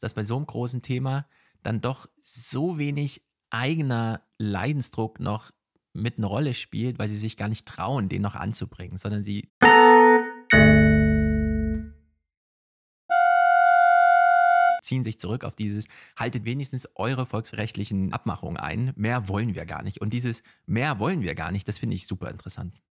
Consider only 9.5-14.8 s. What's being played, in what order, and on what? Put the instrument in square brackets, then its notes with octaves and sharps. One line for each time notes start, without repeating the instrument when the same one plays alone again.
[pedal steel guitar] B3 A4 A#5
[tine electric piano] G1 D2 A3 F#6 A#6 C#7
[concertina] F5 F#5